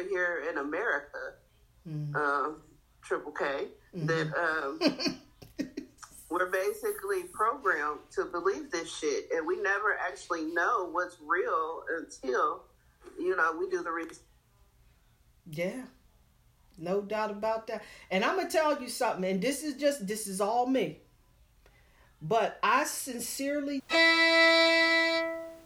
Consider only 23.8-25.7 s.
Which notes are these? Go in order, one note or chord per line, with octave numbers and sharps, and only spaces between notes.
E4 E5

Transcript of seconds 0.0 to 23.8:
here in America, Mm. um, Triple K, Mm-hmm. that um, we're basically programmed to believe this shit, and we never actually know what's real until you know we do the research. Yeah. No doubt about that. And I'm going to tell you something, and this is just, this is all me. But I sincerely